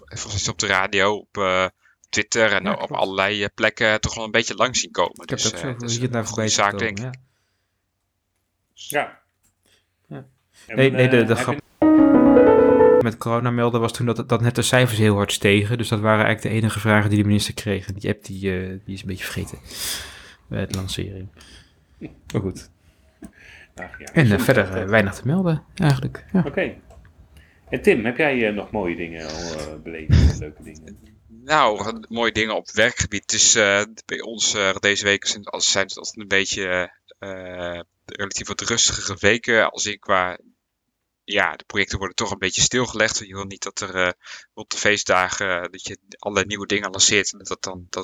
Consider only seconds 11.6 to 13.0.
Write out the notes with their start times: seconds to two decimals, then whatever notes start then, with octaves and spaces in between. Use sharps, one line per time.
11.82 D#4
11.98 C#4
12.14 B3
12.26 C#4
12.36 B4
12.46 A4
12.58 B4
12.68 B4
12.79 A4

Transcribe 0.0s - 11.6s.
zoals op de radio, op uh, Twitter en op allerlei plekken toch wel een beetje lang zien komen. Ik dus, heb dat zo, hier naar voorbij zaak, denk ik. Ja. Nee, nee de, eh, de grap